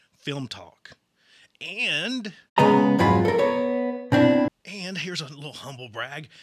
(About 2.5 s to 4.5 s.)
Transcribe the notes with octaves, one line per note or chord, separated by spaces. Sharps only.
C#3 G#3 B3 D#5 A#5
F2 G#2 F#3 F4 B5
A4 A#4
B3 C#5
B2 C4 D4 E4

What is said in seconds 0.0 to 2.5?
Film Talk. And